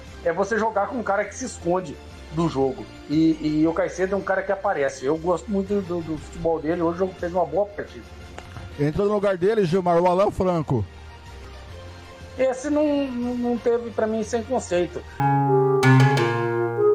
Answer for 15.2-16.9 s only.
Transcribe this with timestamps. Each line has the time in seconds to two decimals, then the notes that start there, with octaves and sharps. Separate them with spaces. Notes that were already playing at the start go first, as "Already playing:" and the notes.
Already playing: C#3
15.48 G4
15.83 C3
16.00 C#3
16.17 A#2 F4
16.77 G#4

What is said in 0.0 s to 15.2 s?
é você jogar com um cara que se esconde do jogo. E, e o Caicedo é um cara que aparece. Eu gosto muito do, do futebol dele. Hoje ele fez uma boa partida. Entrou no lugar dele, Gilmar, o Alan Franco. Esse não, não não teve para mim sem conceito.